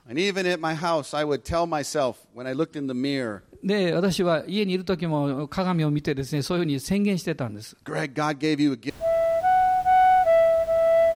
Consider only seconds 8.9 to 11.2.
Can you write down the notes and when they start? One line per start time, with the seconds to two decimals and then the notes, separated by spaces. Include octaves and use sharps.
9.01 E5
9.42 F#5
9.84 F#5
10.24 E5
10.66 E5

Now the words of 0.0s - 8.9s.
House, myself, mirror, で、私は家にいるときも鏡を見てですね、そういうふうに宣言してたんです。Greg,